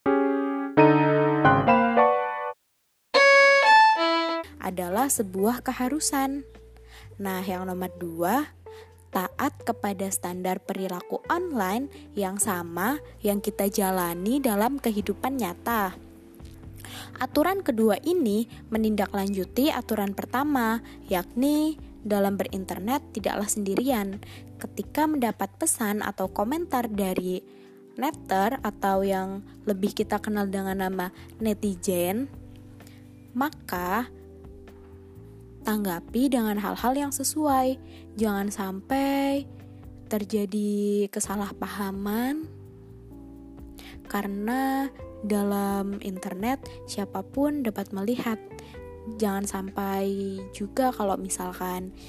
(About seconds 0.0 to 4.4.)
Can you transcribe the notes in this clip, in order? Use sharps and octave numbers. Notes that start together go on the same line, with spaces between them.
C#4 G4 G#4
D3 D#4 A4 A#5 D#7
G#1 C#3 G5 C6 F#6
A#3 C5 F5 G5 B5 E7
B4 D5 F#5 A5 C#6
C#5
A5
E4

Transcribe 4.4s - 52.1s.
adalah sebuah keharusan. Nah, yang nomor dua, taat kepada standar perilaku online yang sama yang kita jalani dalam kehidupan nyata. Aturan kedua ini menindaklanjuti aturan pertama, yakni dalam berinternet tidaklah sendirian. Ketika mendapat pesan atau komentar dari netter atau yang lebih kita kenal dengan nama netizen, maka tanggapi dengan hal-hal yang sesuai. Jangan sampai terjadi kesalahpahaman karena dalam internet siapa pun dapat melihat. Jangan sampai juga kalau misalkan